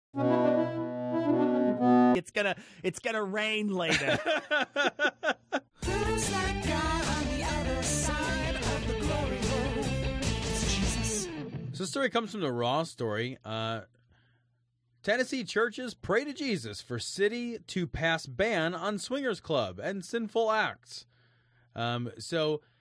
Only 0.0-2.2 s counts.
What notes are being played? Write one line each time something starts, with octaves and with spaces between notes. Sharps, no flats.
B2 C#4
E4
D4
E4
B2
E4
B2 D4
D4
C#4
G#3
B2 B3